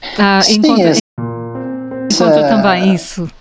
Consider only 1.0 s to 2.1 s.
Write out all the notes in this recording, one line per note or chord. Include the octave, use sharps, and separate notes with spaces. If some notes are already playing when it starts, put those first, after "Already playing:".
A#2
C4
C4